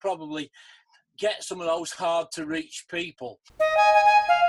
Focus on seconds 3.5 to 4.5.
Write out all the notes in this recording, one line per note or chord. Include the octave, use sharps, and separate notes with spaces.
D#5
G#5
G#5
G#5
F5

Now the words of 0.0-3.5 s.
probably get some of those hard to reach people.